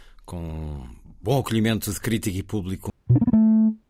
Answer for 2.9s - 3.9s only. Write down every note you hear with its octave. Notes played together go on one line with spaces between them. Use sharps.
B2
D4
A#3
B3
A3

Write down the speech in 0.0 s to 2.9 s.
com bom acolhimento de crítica e público